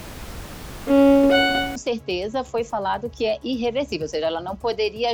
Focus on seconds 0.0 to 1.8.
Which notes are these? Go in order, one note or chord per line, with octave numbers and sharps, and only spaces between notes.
C#4
F#5